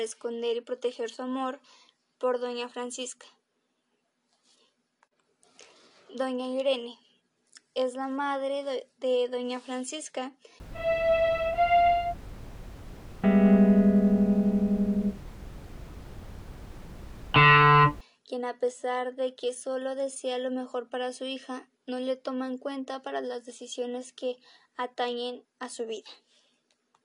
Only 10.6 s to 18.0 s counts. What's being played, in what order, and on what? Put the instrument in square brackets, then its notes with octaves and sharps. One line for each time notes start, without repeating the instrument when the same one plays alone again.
[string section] E5
F5
[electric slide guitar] G3 G#3 B3 E5
[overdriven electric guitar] D3